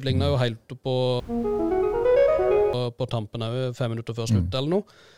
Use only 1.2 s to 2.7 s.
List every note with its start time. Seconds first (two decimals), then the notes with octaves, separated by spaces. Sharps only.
1.29 A#3
1.44 G#4
1.59 E4
1.71 F#4
1.82 G#4
1.93 A#4
2.05 B4
2.16 C#5
2.28 D#5
2.39 F#4
2.50 G#4